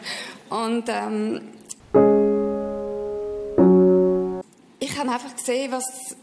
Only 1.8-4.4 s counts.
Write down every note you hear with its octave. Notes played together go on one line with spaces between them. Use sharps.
G#3 C#4 G#4
F#3 C#4 F#4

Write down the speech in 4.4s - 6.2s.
ich habe einfach gesehen, was